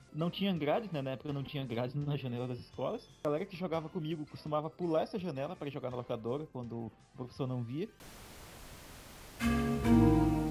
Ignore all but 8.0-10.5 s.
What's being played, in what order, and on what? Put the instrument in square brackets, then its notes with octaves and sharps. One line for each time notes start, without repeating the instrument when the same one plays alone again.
[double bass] C#2 [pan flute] A#3
[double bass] A1 D#3 [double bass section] A#3 [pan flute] E4